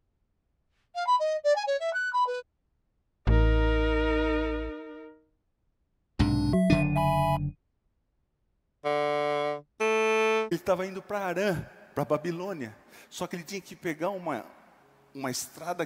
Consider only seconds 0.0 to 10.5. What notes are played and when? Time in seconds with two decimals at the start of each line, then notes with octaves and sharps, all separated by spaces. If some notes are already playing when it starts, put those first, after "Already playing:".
0.94 F5
1.06 B5
1.19 D#5
1.43 D5
1.55 G#5
1.66 C#5
1.79 E5
1.93 F#6
2.13 B5
2.26 B4
3.27 A1 D#4 A#4
6.19 B1 G#2 C3 D4
6.53 F#3 E5
6.70 F#1 D3 D4 D#7
6.96 E5 G#5 B5
8.85 D3
9.81 A3